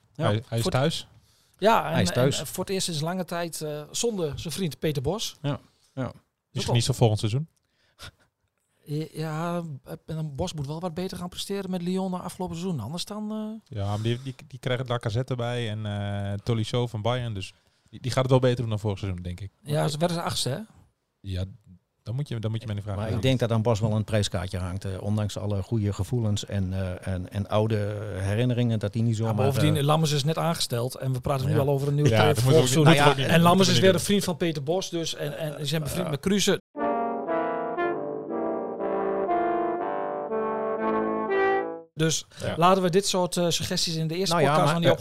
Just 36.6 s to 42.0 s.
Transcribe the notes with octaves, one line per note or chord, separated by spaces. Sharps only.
C#2 C#3 G3 A#3 D4
F2 E3 A#3 E4
A1 G2 D3 F4
A#1 A2 G3 A#3 E4
A1 A2 G3
A2 E3 A#3 F4
A1 G2 D3
G2 D3 A3
A1 A2 F3 A3
A1 A2 E3 G4